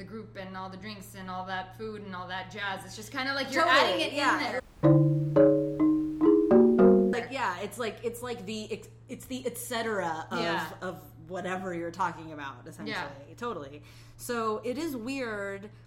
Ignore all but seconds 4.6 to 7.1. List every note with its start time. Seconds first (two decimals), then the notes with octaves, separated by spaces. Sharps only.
4.83 D3 D#4 E4 C5 D5
5.36 D#4 G#4 C#5 D5
5.80 D#4
6.21 D#4 E4 G#4
6.51 A#3 F#4 G4 D5
6.79 G3 B3 F#4 A#4 C5